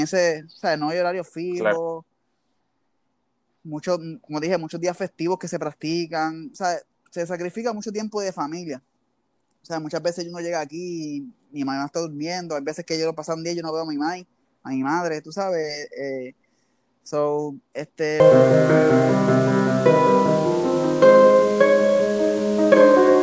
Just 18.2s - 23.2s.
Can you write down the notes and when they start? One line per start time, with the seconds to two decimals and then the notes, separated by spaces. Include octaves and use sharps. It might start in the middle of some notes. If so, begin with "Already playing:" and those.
Already playing: D#3 C5
18.31 C3
18.51 D#3
18.69 D#3
18.90 C3
19.09 G3
19.28 C3
19.47 G3
19.67 C3
19.86 D#3 B4
20.06 G3
20.25 D#3
20.45 F3
20.64 C4
20.83 D#4
21.02 G#3 C5
21.21 G#3
21.42 G#3
21.60 D#4 C#5
21.80 G#3
21.99 G#3
22.19 D#4
22.38 G#3
22.58 D#4
22.72 C#5
22.77 D4 C5
22.97 F#4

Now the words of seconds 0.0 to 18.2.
ese, o sea, no hay horario fijo. Muchos, como dije, muchos días festivos que se practican, sea, se sacrifica mucho tiempo de familia. O sea, muchas veces uno llega aquí y mi mamá está durmiendo, hay veces que yo lo paso un día y yo no veo a mi madre, a mi madre, tú sabes. Eh, so, este,